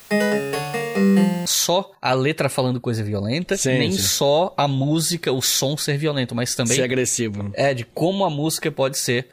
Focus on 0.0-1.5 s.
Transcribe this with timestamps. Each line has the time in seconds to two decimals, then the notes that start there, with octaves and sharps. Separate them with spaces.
0.11 G#3
0.20 B4
0.32 C#3
0.53 D3 C#5
0.74 A#3
0.95 G2
1.17 F3